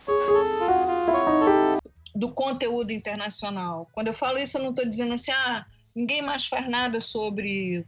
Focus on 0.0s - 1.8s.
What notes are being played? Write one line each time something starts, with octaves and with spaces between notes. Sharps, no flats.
G#4 C#5
G#4
A4
F4
F#4
F4
E4
C#5
D#4
A4
G4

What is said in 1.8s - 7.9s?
do conteúdo internacional. Quando eu falo isso, eu não estou dizendo assim, ah, ninguém mais faz nada sobre